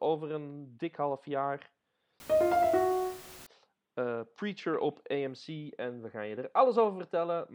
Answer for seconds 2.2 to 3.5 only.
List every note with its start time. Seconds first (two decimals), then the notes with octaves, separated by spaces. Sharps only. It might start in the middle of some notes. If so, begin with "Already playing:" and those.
2.30 D#5
2.41 F4
2.51 F5
2.62 E5
2.73 F#4